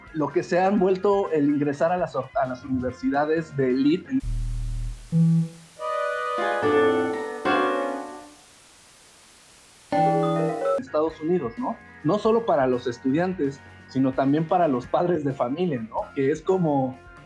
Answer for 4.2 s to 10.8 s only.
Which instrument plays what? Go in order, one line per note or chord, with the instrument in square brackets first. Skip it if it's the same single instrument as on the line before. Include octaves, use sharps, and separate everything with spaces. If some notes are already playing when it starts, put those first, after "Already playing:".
[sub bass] D#1
E3
[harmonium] B4 D5 D#5
[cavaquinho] F4 G#4
[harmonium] F2 A2 F#5 [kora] D4 A4
[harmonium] B3 [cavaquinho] A#5
[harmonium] B3 C#4 [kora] D4 C5 C#5 [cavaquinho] F#4 F5
[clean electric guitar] E3 D4 [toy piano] G5
[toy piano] G#4
D#6
A#4 E5
F5
C#5 E6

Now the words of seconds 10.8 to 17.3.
Estados Unidos, ¿no? No solo para los estudiantes, sino también para los padres de familia, ¿no? Que es como,